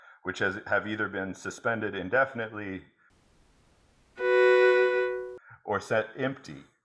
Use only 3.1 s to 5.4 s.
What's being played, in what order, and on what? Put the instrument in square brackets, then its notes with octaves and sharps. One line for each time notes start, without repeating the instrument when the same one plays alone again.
[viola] F#4 B4